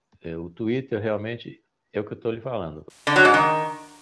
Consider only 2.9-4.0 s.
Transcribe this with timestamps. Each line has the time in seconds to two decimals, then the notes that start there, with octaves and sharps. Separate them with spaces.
3.07 D3
3.16 F#3
3.25 G#2
3.34 D#3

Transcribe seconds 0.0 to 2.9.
é, o Twitter realmente é o que eu estou lhe falando.